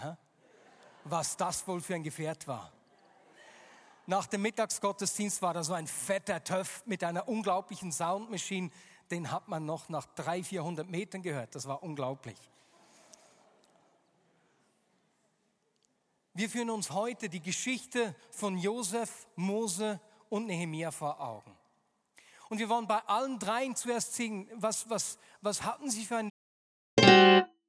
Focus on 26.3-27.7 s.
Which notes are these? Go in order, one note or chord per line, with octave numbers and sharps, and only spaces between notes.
G3 F#4 C5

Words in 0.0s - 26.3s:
Hä? Was das wohl für ein Gefährt war. Nach dem Mittagsgottesdienst war da so ein fetter Töff mit einer unglaublichen Soundmaschine. Den hat man noch nach 300, 400 Metern gehört. Das war unglaublich. Wir führen uns heute die Geschichte von Josef, Mose und Nehemia vor Augen. Und wir wollen bei allen dreien zuerst sehen, was, was, was hatten sie für ein